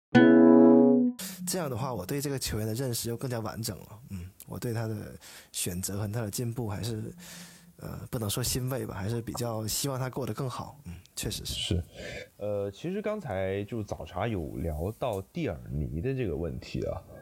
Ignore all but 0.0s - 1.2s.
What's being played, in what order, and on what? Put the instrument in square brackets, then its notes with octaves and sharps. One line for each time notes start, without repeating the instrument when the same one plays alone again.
[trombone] C#3 [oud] B3 [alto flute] E4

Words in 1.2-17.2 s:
这样的话我对这个球员的认识又更加完整了，嗯，我对他的选择和他的进步还是呃不能说欣慰吧，还是比较希望他过得更好，嗯，确实是。是，呃，其实刚才就早茶有聊到蒂尔尼的这个问题啊。